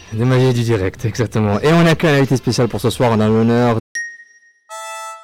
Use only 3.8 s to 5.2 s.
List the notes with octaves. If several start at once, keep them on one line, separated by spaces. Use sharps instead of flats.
A#6
E5 A5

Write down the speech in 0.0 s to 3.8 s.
des magies du direct, exactement. Et on accueille un invité spécial pour ce soir. On a l'honneur